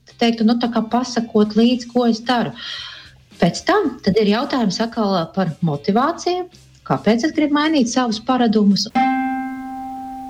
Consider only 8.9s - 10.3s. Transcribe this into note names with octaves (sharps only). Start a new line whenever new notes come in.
C4